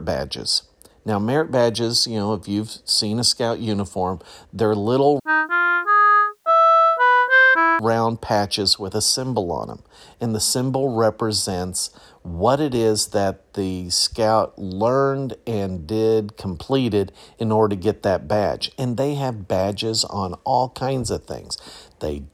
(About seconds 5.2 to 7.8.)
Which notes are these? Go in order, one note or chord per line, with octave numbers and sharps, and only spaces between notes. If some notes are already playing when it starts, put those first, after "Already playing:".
D#4
F4
G#4
E5
B4
C5
E4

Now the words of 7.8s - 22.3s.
round patches with a symbol on them. And the symbol represents what it is that the scout learned and did, completed in order to get that badge. And they have badges on all kinds of things. They